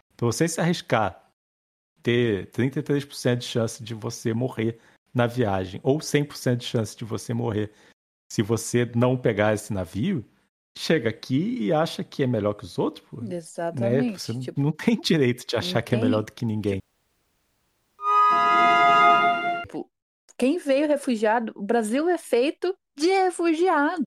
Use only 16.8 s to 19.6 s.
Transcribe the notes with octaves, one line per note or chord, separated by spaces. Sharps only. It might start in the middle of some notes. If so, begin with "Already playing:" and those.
G#4 B5 D#6
F5